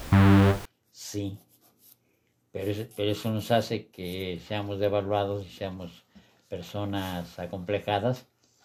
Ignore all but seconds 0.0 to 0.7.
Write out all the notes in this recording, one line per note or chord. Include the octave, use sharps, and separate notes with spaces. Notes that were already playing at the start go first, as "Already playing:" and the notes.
G2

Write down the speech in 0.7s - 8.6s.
sí. Pero, pero eso nos hace que seamos devaluados y seamos personas acomplejadas